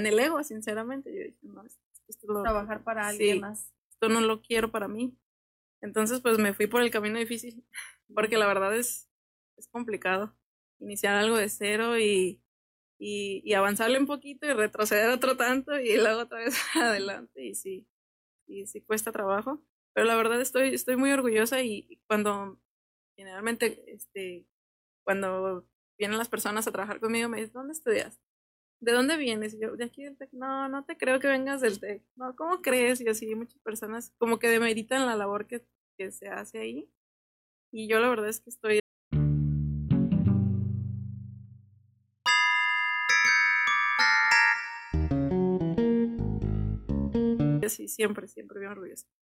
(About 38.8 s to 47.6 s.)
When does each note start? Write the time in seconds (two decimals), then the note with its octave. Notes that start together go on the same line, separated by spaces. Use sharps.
39.13 D2 D3
39.90 C#3 F#3 A#3 C#4
40.12 D1 G2 E3 G3
40.24 G2 B2 G3
42.26 B5 D#6 G#6 A6 C7 F7
43.09 E6 G#6 A6 B6 C#7 D7
43.25 G6 G#6 C#7
43.67 D6
43.99 A5 F6 F#6 A6 A#6 C7
44.31 A#5 G#6 A#6 B6 D7 E7
44.94 D#2
45.11 C#3
45.31 F#3
45.60 E3
45.78 A#3
46.19 G#1
46.42 G#1
46.89 C#2
47.15 A#3
47.40 D3